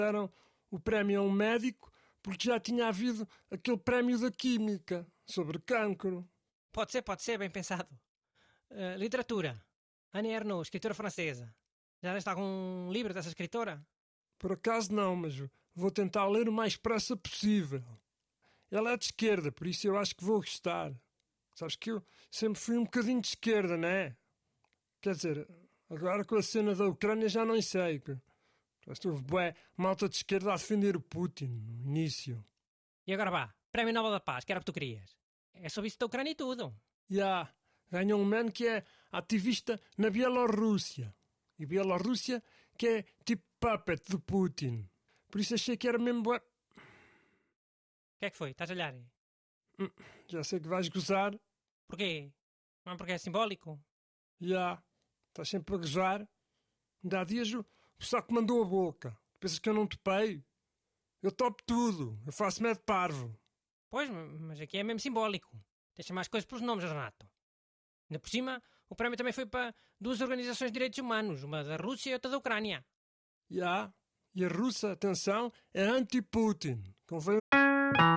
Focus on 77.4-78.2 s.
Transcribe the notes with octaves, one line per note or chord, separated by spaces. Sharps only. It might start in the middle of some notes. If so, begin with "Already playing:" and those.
C#4 G#5
G#5
E3 A#5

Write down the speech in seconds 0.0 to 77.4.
deram o prémio a um médico porque já tinha havido aquele prémio da química sobre cancro. Pode ser, pode ser, bem pensado. Eh, literatura. Anne Ernaux, escritora francesa. Já leste algum livro dessa escritora? Por acaso não, mas vou tentar ler o mais depressa possível. Ela é de esquerda, por isso eu acho que vou gostar. Sabes que eu sempre fui um bocadinho de esquerda, não é? Quer dizer, agora com a cena da Ucrânia já não sei. Já estive bué, malta de esquerda a defender o Putin no início. E agora vá. Prémio Nobel da Paz, que era o que tu querias. É sobre isso da Ucrânia e tudo. Já, ganhou um man que é ativista na Bielorrússia. E Bielorrússia que é tipo puppet do Putin. Por isso achei que era mesmo bué... O que é que foi? Estás a olhar? Já sei que vais gozar. Porquê? Não é porque é simbólico? Já, estás sempre a gozar. Ainda há dias o pessoal que mandou a boca. Pensas que eu não topei? Eu topo tudo. Eu faço medo parvo. Pois, mas aqui é mesmo simbólico. Deixa mais coisas pelos nomes, Renato. Ainda por cima, o prémio também foi para duas organizações de direitos humanos, uma da Rússia e outra da Ucrânia. Já, e a russa, atenção, é anti-Putin. Convém